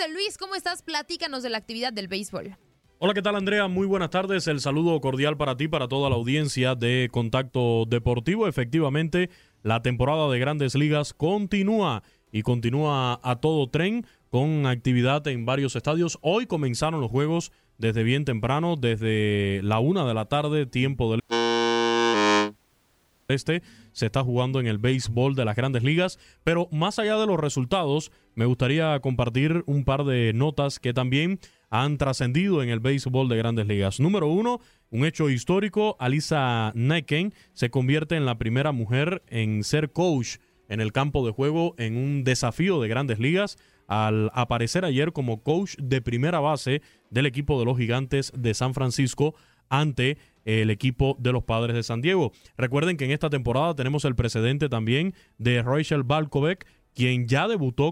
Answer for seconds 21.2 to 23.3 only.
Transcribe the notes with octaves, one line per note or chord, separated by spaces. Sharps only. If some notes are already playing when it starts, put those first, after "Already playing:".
A#2
G#2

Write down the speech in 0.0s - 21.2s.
De Luis, ¿cómo estás? Platícanos de la actividad del béisbol. Hola, ¿qué tal Andrea? Muy buenas tardes. El saludo cordial para ti, para toda la audiencia de Contacto Deportivo. Efectivamente, la temporada de grandes ligas continúa y continúa a todo tren con actividad en varios estadios. Hoy comenzaron los juegos desde bien temprano, desde la una de la tarde, tiempo del